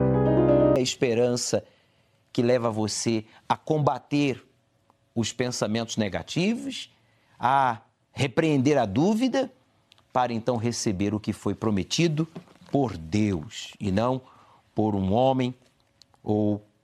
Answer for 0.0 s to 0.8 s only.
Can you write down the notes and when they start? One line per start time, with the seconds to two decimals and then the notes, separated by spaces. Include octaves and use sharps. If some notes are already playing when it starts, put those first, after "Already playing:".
Already playing: C2 C3 G3 B4
0.14 G#4
0.26 D#4
0.37 F4
0.48 D4
0.60 D#4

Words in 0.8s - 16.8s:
a esperança que leva você a combater os pensamentos negativos, a repreender a dúvida, para então receber o que foi prometido por Deus e não por um homem ou